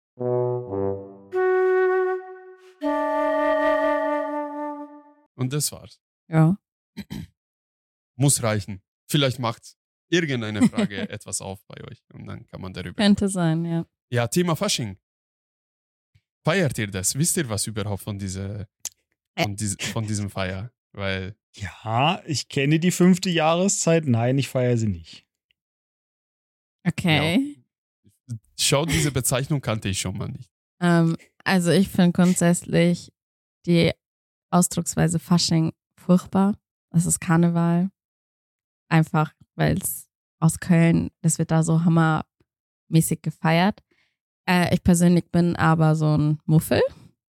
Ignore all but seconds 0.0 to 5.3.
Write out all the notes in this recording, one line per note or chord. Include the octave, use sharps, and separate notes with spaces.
B2
G2
F#4
D4 D#5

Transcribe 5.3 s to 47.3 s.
Und das war's. Ja. Muss reichen. Vielleicht macht irgendeine Frage etwas auf bei euch. Und dann kann man darüber. Könnte sein, ja. Ja, Thema Fasching. Feiert ihr das? Wisst ihr was überhaupt von, dieser, von, dies, von diesem Feier? Weil Ja, ich kenne die fünfte Jahreszeit. Nein, ich feiere sie nicht. Okay. schau, diese Bezeichnung kannte ich schon mal nicht. Ähm, also ich finde grundsätzlich die Ausdrucksweise Fasching furchtbar. Das ist Karneval. Einfach, weil es aus Köln, das wird da so hammermäßig gefeiert. Äh, ich persönlich bin aber so ein Muffel.